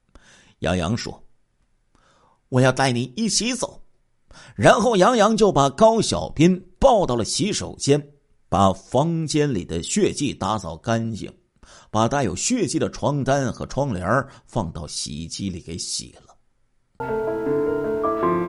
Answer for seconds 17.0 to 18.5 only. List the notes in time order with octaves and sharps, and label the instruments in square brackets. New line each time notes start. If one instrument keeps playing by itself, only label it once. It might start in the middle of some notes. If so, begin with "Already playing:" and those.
Already playing: [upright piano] C3 A#4 [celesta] A5
[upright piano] A3
E4
D3
A#4
A3
[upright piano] E4 [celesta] D6
[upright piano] F3 [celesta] C6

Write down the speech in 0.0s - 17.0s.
杨洋说：“我要带你一起走。”然后杨洋就把高小斌抱到了洗手间，把房间里的血迹打扫干净，把带有血迹的床单和窗帘放到洗衣机里给洗了。